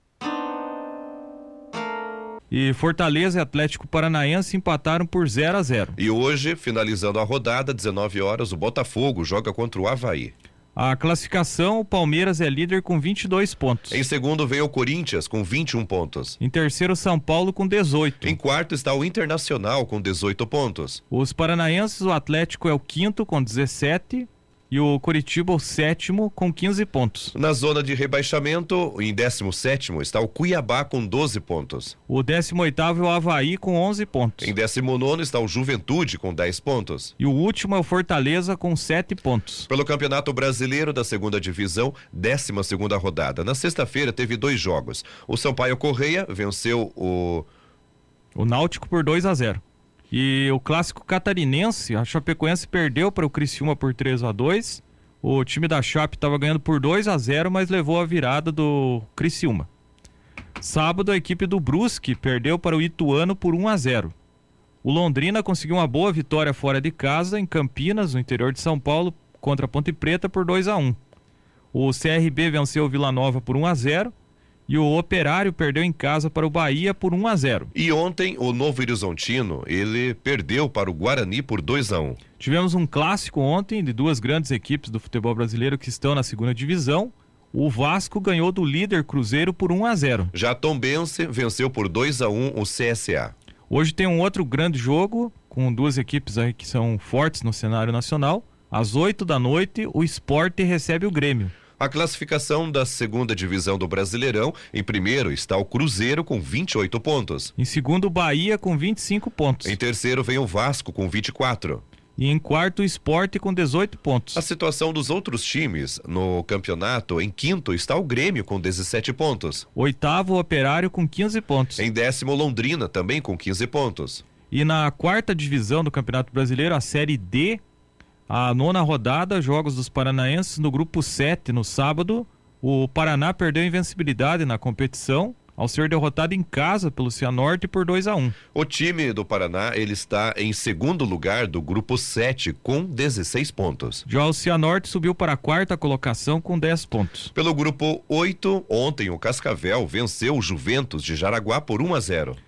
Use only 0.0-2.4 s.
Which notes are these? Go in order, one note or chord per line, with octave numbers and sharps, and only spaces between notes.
B3 C4 D4 D#4
A3 A#3 A#4 F5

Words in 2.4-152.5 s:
E Fortaleza e Atlético Paranaense empataram por 0 a 0 E hoje, finalizando a rodada, 19 horas, o Botafogo joga contra o Havaí. A classificação, o Palmeiras é líder com 22 pontos. Em segundo vem o Corinthians com 21 pontos. Em terceiro, São Paulo com 18. Em quarto está o Internacional com 18 pontos. Os paranaenses, o Atlético é o quinto com 17 e o Curitiba o sétimo com 15 pontos. Na zona de rebaixamento, em 17 está o Cuiabá com 12 pontos. O 18 é o Havaí com 11 pontos. Em 19 está o Juventude com 10 pontos. E o último é o Fortaleza com 7 pontos. Pelo Campeonato Brasileiro da Segunda Divisão, 12 segunda rodada. Na sexta-feira teve dois jogos. O Sampaio Correia venceu o o Náutico por 2 a 0. E o clássico catarinense, a Chapecoense perdeu para o Criciúma por 3 a 2 O time da Chape estava ganhando por 2 a 0 mas levou a virada do Criciúma. Sábado, a equipe do Brusque perdeu para o Ituano por 1 a 0 O Londrina conseguiu uma boa vitória fora de casa, em Campinas, no interior de São Paulo, contra a Ponte Preta por 2 a 1 O CRB venceu o Vila Nova por 1 a 0 e o Operário perdeu em casa para o Bahia por 1 a 0. E ontem o Novo Horizontino, ele perdeu para o Guarani por 2 a 1. Tivemos um clássico ontem de duas grandes equipes do futebol brasileiro que estão na segunda divisão. O Vasco ganhou do líder Cruzeiro por 1 a 0. Já Tom Bense venceu por 2 a 1 o CSA. Hoje tem um outro grande jogo com duas equipes aí que são fortes no cenário nacional. Às 8 da noite, o Esporte recebe o Grêmio. A classificação da segunda divisão do Brasileirão, em primeiro está o Cruzeiro com 28 pontos. Em segundo, o Bahia com 25 pontos. Em terceiro vem o Vasco com 24. E em quarto, o esporte com 18 pontos. A situação dos outros times no campeonato, em quinto está o Grêmio com 17 pontos. Oitavo, o Operário com 15 pontos. Em décimo, Londrina também com 15 pontos. E na quarta divisão do Campeonato Brasileiro, a Série D, a nona rodada, Jogos dos Paranaenses, no grupo 7, no sábado, o Paraná perdeu a invencibilidade na competição ao ser derrotado em casa pelo Cianorte por 2 a 1 O time do Paraná ele está em segundo lugar do grupo 7 com 16 pontos. Já o Cianorte subiu para a quarta colocação com 10 pontos. Pelo grupo 8, ontem o Cascavel venceu o Juventus de Jaraguá por 1 a 0.